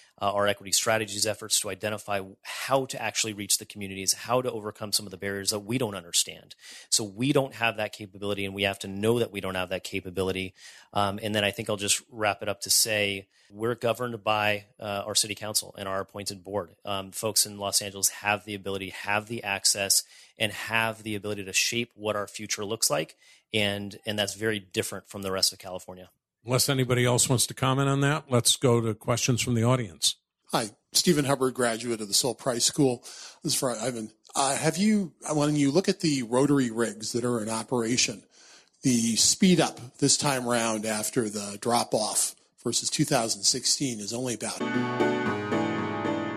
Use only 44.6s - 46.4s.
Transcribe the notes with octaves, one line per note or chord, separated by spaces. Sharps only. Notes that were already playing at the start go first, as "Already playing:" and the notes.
Already playing: B2 A3 D4 F#4
B2
A3 D4 F#4
G#2
E3 A3 D4
G#2
E3 A3 D4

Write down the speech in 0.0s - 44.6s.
uh, our equity strategies efforts to identify how to actually reach the communities, how to overcome some of the barriers that we don't understand. So we don't have that capability, and we have to know that we don't have that capability. Um, and then I think I'll just wrap it up to say we're governed by uh, our city council and our appointed board. Um, folks in Los Angeles have the ability, have the access, and have the ability to shape what our future looks like. And, and that's very different from the rest of California. Unless anybody else wants to comment on that, let's go to questions from the audience. Hi, Stephen Hubbard, graduate of the Sol Price School. This is for Ivan. Uh, have you, when you look at the rotary rigs that are in operation, the speed up this time around after the drop off versus 2016 is only about